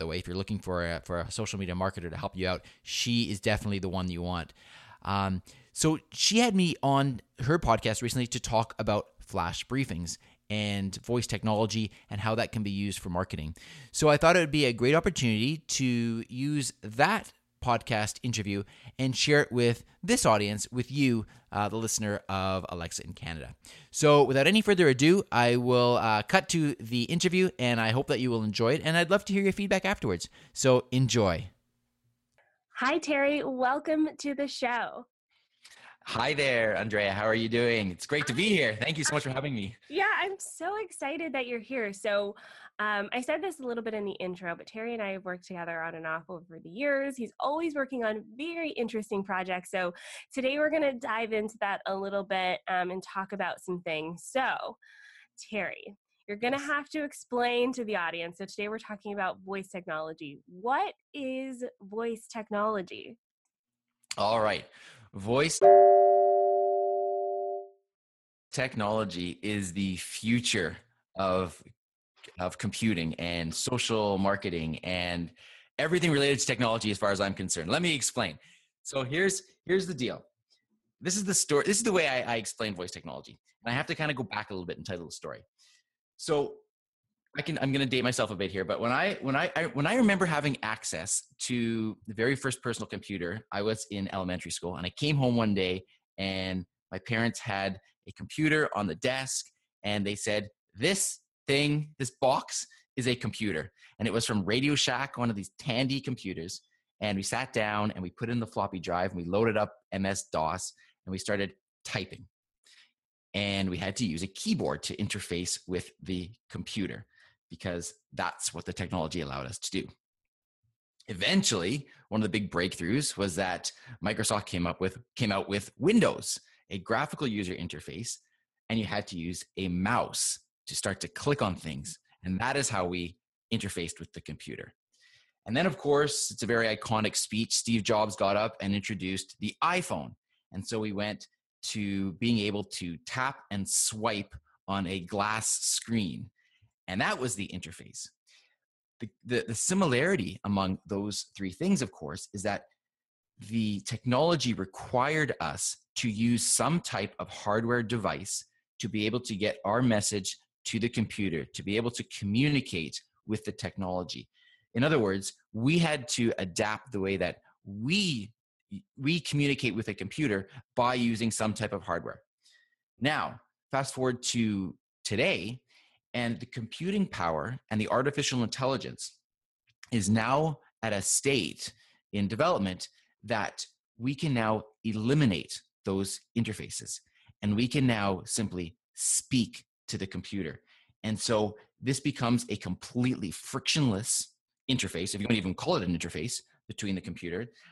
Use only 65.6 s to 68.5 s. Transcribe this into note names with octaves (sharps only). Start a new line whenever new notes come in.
G4 D5 F5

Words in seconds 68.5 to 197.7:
technology is the future of of computing and social marketing and everything related to technology as far as I'm concerned. Let me explain. So here's here's the deal. This is the story. This is the way I, I explain voice technology. And I have to kind of go back a little bit and tell the story. So I can I'm going to date myself a bit here, but when I when I, I when I remember having access to the very first personal computer, I was in elementary school, and I came home one day and my parents had a computer on the desk and they said, This thing, this box is a computer. And it was from Radio Shack, one of these Tandy computers. And we sat down and we put in the floppy drive and we loaded up MS DOS and we started typing. And we had to use a keyboard to interface with the computer because that's what the technology allowed us to do. Eventually, one of the big breakthroughs was that Microsoft came up with came out with Windows a graphical user interface, and you had to use a mouse to start to click on things. And that is how we interfaced with the computer. And then, of course, it's a very iconic speech. Steve Jobs got up and introduced the iPhone. And so we went to being able to tap and swipe on a glass screen. And that was the interface. The, the, the, similarity among those three things, of course, is that the technology required us to use some type of hardware device to be able to get our message to the computer, to be able to communicate with the technology. In other words, we had to adapt the way that we we communicate with a computer by using some type of hardware. Now, fast forward to today, And the computing power and the artificial intelligence is now at a state in development that we can now eliminate those interfaces and we can now simply speak to the computer. And so this becomes a completely frictionless interface, if you don't even call it an interface between the computer.